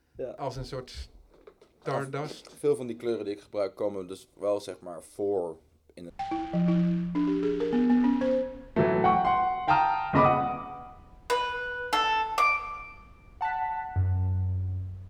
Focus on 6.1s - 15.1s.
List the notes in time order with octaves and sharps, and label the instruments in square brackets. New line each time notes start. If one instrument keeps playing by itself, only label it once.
[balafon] G5
E4
F3
E4
D4
G4
G#4
A#4
B3
B3
C#4
C5
[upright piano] A2 E3 F#3 A3
F#5 G5 C#6
F#5 C6
F5 G5 A5 A#5 D#6 F6
G1 A#2 C#3 D#5 B5 D6
F#5 D#6
[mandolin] B4
A4
D6
[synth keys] F#5 A5 F#6 B6
F#2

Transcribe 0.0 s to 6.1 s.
Ja. als een soort stardust. Veel van die kleuren die ik gebruik komen dus wel zeg maar voor in de